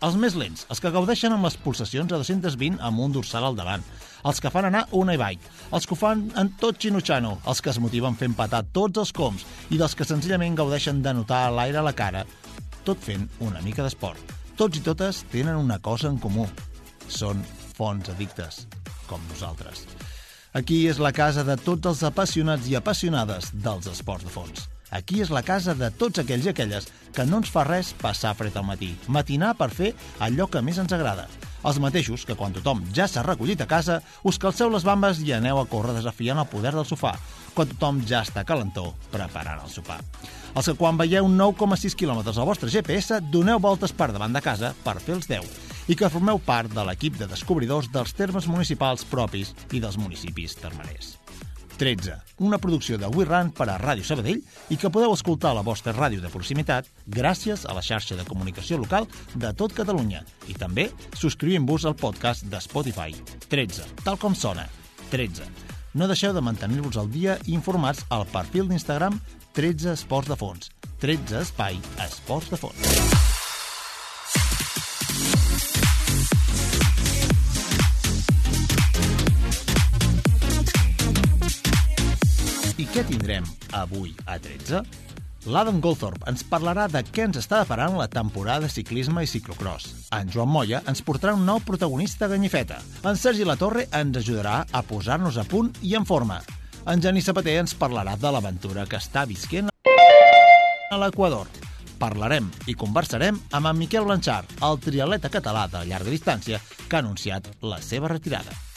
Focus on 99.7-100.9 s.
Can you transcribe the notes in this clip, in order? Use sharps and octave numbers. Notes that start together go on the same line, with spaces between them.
C5
F5
D5
F5
F5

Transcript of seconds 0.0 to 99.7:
els més lents, els que gaudeixen amb les pulsacions a 220 amb un dorsal al davant, els que fan anar una e-bike, els que ho fan en tot xinutxano, els que es motiven fent patar tots els coms i dels que senzillament gaudeixen de notar l'aire a la cara, tot fent una mica d'esport. Tots i totes tenen una cosa en comú. Són fons addictes, com nosaltres. Aquí és la casa de tots els apassionats i apassionades dels esports de fons. Aquí és la casa de tots aquells i aquelles que no ens fa res passar fred al matí, matinar per fer allò que més ens agrada. Els mateixos que quan tothom ja s'ha recollit a casa, us calceu les bambes i aneu a córrer desafiant el poder del sofà, quan tothom ja està calentó preparant el sopar. Els que quan veieu 9,6 quilòmetres al vostre GPS doneu voltes per davant de casa per fer els 10 i que formeu part de l'equip de descobridors dels termes municipals propis i dels municipis termeners. 13, una producció de We Run per a Ràdio Sabadell i que podeu escoltar a la vostra ràdio de proximitat gràcies a la xarxa de comunicació local de tot Catalunya i també subscrivint-vos al podcast de Spotify. 13, tal com sona, 13. No deixeu de mantenir-vos al dia i informats al perfil d'Instagram 13 Esports de Fons. 13 Espai Esports de Fons. Què tindrem avui a 13? L'Adam Goldthorpe ens parlarà de què ens està deparant la temporada de ciclisme i ciclocross. En Joan Moya ens portarà un nou protagonista ganyifeta. En Sergi Latorre ens ajudarà a posar-nos a punt i en forma. En Geni Sabater ens parlarà de l'aventura que està visquent